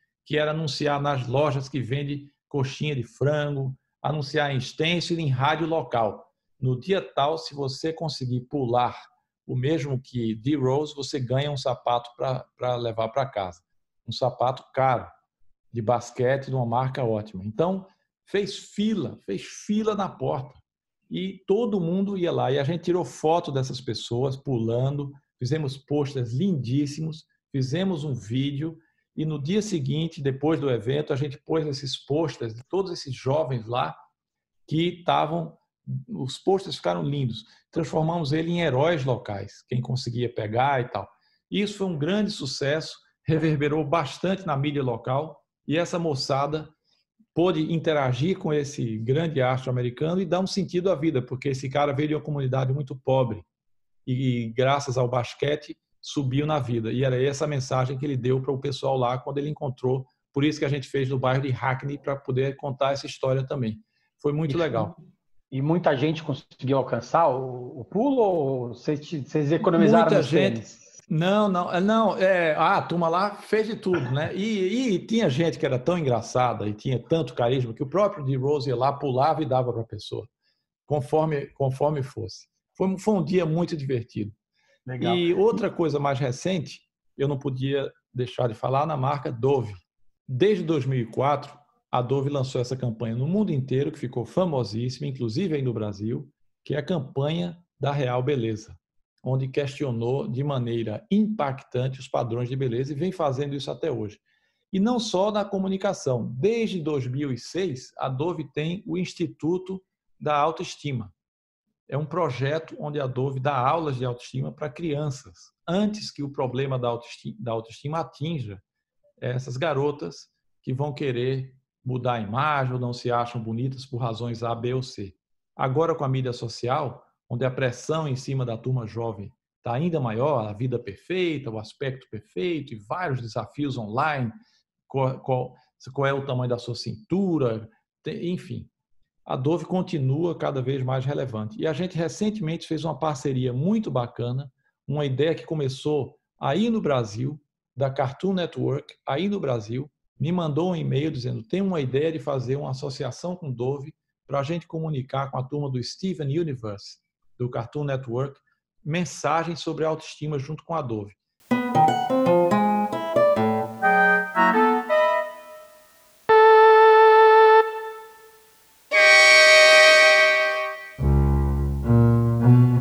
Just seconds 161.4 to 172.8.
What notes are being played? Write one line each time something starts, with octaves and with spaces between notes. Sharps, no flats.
B3
D#3
F#5
C4
F3
G#3
E4
D5
A2
F#3 G#4 D#5 G5
F#3 A#3 E4 F#4 E5 A#5
B3 A4
D#5 E5 B5
A4
G4 D#5 G5 C#6
C#2
A#2
B2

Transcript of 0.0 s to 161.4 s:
que era anunciar nas lojas que vende coxinha de frango, anunciar em stencil em rádio local. No dia tal, se você conseguir pular o mesmo que D-Rose, você ganha um sapato para levar para casa. Um sapato caro, de basquete, de uma marca ótima. Então, fez fila, fez fila na porta. E todo mundo ia lá. E a gente tirou foto dessas pessoas pulando, fizemos posters lindíssimos, fizemos um vídeo. E no dia seguinte, depois do evento, a gente pôs esses posters de todos esses jovens lá que estavam. Os posters ficaram lindos. Transformamos ele em heróis locais, quem conseguia pegar e tal. Isso foi um grande sucesso, reverberou bastante na mídia local. E essa moçada pôde interagir com esse grande astro americano e dar um sentido à vida, porque esse cara veio de uma comunidade muito pobre e, graças ao basquete, subiu na vida. E era essa a mensagem que ele deu para o pessoal lá quando ele encontrou. Por isso que a gente fez no bairro de Hackney para poder contar essa história também. Foi muito e, legal. E muita gente conseguiu alcançar o, o pulo ou vocês, vocês economizaram muita gente. Tênis? Não, não, não. É, ah, a turma lá fez de tudo, né? E, e, tinha gente que era tão engraçada e tinha tanto carisma que o próprio D. Rose ia lá, pulava e dava para a pessoa, conforme, conforme fosse. Foi, foi um dia muito divertido. Legal. E outra coisa mais recente, eu não podia deixar de falar na marca Dove. Desde 2004, a Dove lançou essa campanha no mundo inteiro, que ficou famosíssima, inclusive aí no Brasil, que é a campanha da Real Beleza onde questionou de maneira impactante os padrões de beleza e vem fazendo isso até hoje. E não só na comunicação. Desde 2006, a Dove tem o Instituto da Autoestima. É um projeto onde a Dove dá aulas de autoestima para crianças, antes que o problema da autoestima, da autoestima atinja essas garotas que vão querer mudar a imagem ou não se acham bonitas por razões A, B ou C. Agora, com a mídia social, onde a pressão em cima da turma jovem está ainda maior, a vida perfeita, o aspecto perfeito e vários desafios online, qual, qual, qual é o tamanho da sua cintura, enfim. A Dove continua cada vez mais relevante. E a gente recentemente fez uma parceria muito bacana, uma ideia que começou aí no Brasil, da Cartoon Network, aí no Brasil, me mandou um e-mail dizendo: tem uma ideia de fazer uma associação com Dove para a gente comunicar com a turma do Steven Universe, do Cartoon Network, mensagens sobre autoestima junto com a Dove.